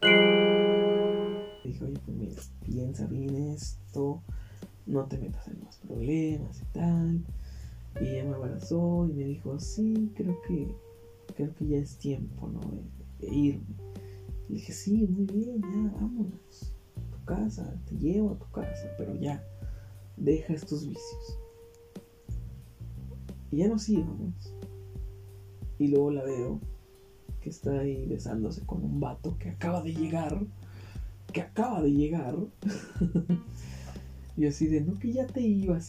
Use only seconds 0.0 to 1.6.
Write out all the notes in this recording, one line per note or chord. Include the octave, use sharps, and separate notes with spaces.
F3 G3 G#3 D#5 F#6 C7 D7 F#7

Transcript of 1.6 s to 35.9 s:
dije, oye, pues mira, piensa bien esto, no te metas en más problemas y tal. Y ella me abrazó y me dijo, sí, creo que, creo que ya es tiempo, ¿no? De, irme. Le dije, sí, muy bien, ya, vámonos. A tu casa, te llevo a tu casa, pero ya, deja estos vicios. Y ya nos íbamos. Y luego la veo que está ahí besándose con un vato que acaba de llegar, que acaba de llegar. y así de, no que ya te ibas,